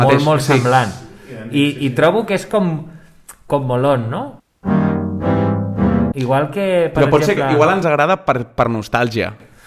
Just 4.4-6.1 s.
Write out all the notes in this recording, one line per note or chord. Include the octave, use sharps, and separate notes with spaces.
F#2 D#3 G3 A#3
G#2 E3 G3 C4
E2 C3 E3 G3 A#3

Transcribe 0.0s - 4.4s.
mateix, molt sí. semblant. Sí, I, I trobo que és com, com molón, no?